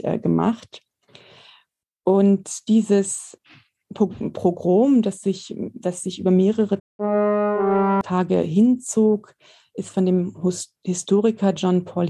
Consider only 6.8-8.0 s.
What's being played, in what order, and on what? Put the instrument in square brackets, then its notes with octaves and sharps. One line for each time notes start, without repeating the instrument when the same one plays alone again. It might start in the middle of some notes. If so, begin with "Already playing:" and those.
[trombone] G#3
G3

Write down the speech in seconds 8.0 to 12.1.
Tage hinzog, ist von dem Historiker John Paul